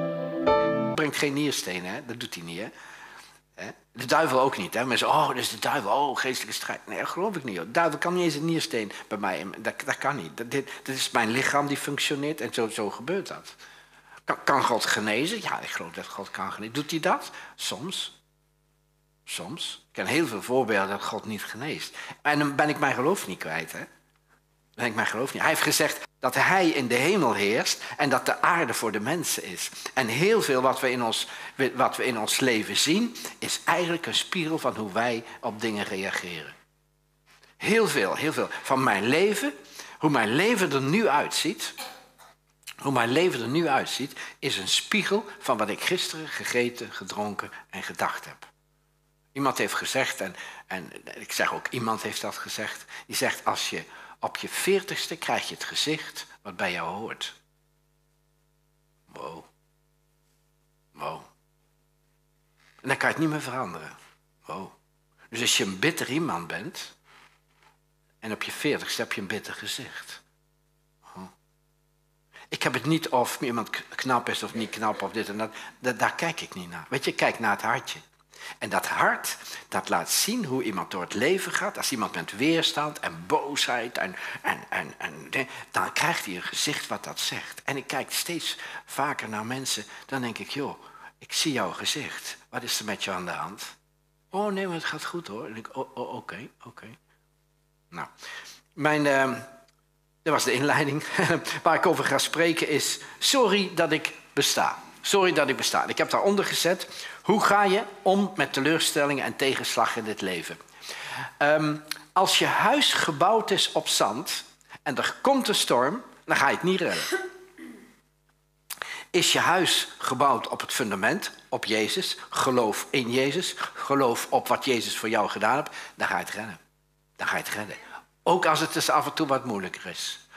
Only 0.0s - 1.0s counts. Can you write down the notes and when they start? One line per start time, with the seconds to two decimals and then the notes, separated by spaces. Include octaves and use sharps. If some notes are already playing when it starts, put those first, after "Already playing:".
Already playing: E3 C4 E4 D5
0.47 C3 A3 E4 A4 D5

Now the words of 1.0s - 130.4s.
brengt geen nierstenen. Hè? Dat doet hij niet. Hè? De duivel ook niet. Hè? Mensen, oh, dat is de duivel. Oh, geestelijke strijd. Nee, dat geloof ik niet. De duivel kan niet eens een niersteen bij mij. Dat, dat kan niet. Dat, dit, dat is mijn lichaam die functioneert en zo, zo gebeurt dat. Kan, kan God genezen? Ja, ik geloof dat God kan genezen. Doet hij dat? Soms. Soms. Ken heel veel voorbeelden dat God niet geneest. En dan ben ik mijn geloof niet kwijt. Hè? Ben ik mijn geloof niet. Hij heeft gezegd dat hij in de hemel heerst en dat de aarde voor de mensen is. En heel veel wat we in ons, wat we in ons leven zien, is eigenlijk een spiegel van hoe wij op dingen reageren. Heel veel, heel veel. Van mijn leven, hoe mijn leven er nu uitziet, hoe mijn leven er nu uitziet, is een spiegel van wat ik gisteren gegeten, gedronken en gedacht heb. Iemand heeft gezegd, en, en ik zeg ook iemand heeft dat gezegd, die zegt als je op je veertigste krijg je het gezicht wat bij jou hoort. Wow. Wow. En dan kan je het niet meer veranderen. Wow. Dus als je een bitter iemand bent, en op je veertigste heb je een bitter gezicht. Ik heb het niet of iemand knap is of niet knap of dit en dat. Daar kijk ik niet naar. Weet je, kijk naar het hartje. En dat hart, dat laat zien hoe iemand door het leven gaat. Als iemand met weerstand en boosheid en, en, en, en dan krijgt hij een gezicht wat dat zegt. En ik kijk steeds vaker naar mensen, dan denk ik, joh, ik zie jouw gezicht. Wat is er met je aan de hand? Oh nee, maar het gaat goed hoor. En ik, oh, oh oké, oké. Nou, mijn, uh, dat was de inleiding. Waar ik over ga spreken is, sorry dat ik besta. Sorry dat ik besta. Ik heb daaronder gezet, hoe ga je om met teleurstellingen en tegenslag in dit leven? Ehm, als je huis gebouwd is op zand en er komt een storm, dan ga je het niet redden. Is je huis gebouwd op het fundament, op Jezus, geloof in Jezus, geloof op wat Jezus voor jou gedaan heeft, dan ga je het redden. Dan ga je het redden. Ook als het dus af en toe wat moeilijker is.